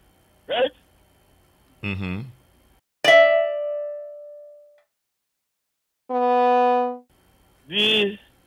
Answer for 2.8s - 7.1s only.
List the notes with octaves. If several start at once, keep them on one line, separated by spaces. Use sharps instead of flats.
D5 E5
B3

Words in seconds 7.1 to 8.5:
The